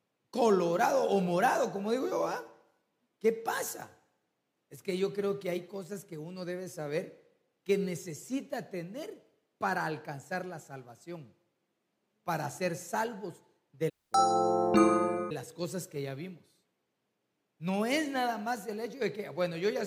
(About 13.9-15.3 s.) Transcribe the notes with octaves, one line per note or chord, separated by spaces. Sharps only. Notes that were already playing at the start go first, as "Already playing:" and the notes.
A2 F3 G5 E6
G#3 E4 D#6